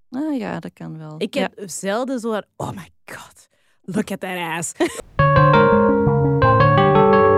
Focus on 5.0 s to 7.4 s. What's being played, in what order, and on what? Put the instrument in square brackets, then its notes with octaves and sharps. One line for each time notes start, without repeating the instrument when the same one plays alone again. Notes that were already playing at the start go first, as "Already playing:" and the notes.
[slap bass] D3 [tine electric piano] C#5
[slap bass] D3 [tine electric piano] C5
[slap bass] G#3 [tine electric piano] A#4
[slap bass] G#3
C#4
C#3
C#4
[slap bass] A2 [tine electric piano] C5
[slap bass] D3 [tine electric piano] C#5
[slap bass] G3 [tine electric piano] G4
[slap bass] G3 [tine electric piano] A4
[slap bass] G2 [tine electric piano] C#5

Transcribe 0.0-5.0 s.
ah, ja, dat kan wel. Ik heb zelden zo oh my god, look at that ass.